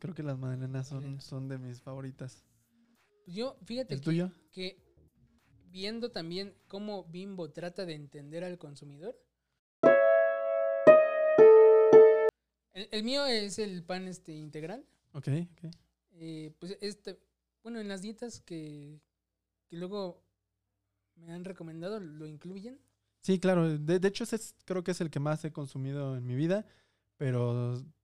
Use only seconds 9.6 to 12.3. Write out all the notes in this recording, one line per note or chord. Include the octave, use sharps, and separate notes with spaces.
C#5 E5
D#5
A4
A4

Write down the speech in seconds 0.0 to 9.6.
Creo que las magdalenas son, son de mis favoritas. Yo, fíjate ¿El que, tuyo? que viendo también cómo Bimbo trata de entender al consumidor,